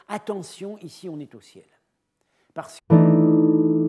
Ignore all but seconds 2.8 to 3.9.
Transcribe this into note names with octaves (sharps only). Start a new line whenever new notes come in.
E3 A3 D4 D#4